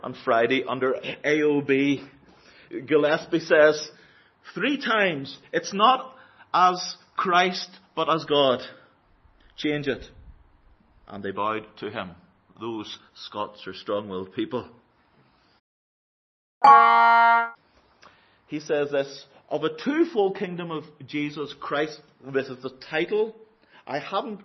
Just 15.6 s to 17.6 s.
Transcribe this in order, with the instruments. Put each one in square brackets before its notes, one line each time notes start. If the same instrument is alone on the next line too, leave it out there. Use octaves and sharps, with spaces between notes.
[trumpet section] A#3 [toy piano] G#5 C#6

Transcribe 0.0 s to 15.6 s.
on Friday under AOB, Gillespie says three times, it's not as Christ, but as God. Change it. And they bowed to him those Scots are strong-willed people.